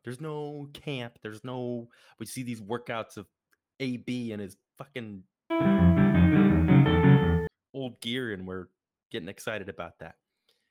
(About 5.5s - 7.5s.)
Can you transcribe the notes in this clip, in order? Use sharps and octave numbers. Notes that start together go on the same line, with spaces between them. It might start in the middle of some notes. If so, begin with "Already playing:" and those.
Already playing: E4
D3
G3
F2
D3 G3
F2 D#4
D3 G3
E2
C#3 F#3
E2 A4
C#3 F#3
E2